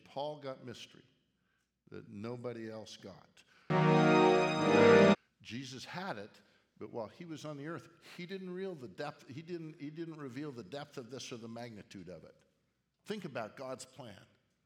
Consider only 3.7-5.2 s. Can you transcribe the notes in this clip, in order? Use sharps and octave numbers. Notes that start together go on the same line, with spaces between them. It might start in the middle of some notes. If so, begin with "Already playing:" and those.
Already playing: D#3 F#3 A#3
D#6
G#2 E3 G3 A#3 D4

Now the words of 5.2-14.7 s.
Jesus had it, but while he was on the earth, he didn't reveal the depth, he didn't, he didn't reveal the depth of this or the magnitude of it. Think about God's plan.